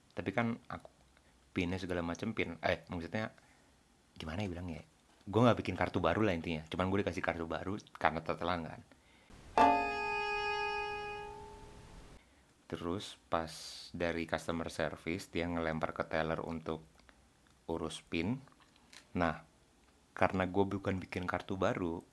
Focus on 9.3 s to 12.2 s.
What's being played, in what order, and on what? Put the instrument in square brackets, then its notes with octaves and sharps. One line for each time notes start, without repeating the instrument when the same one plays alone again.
[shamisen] A#3 C#4 D4 [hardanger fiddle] G#4 [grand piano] A5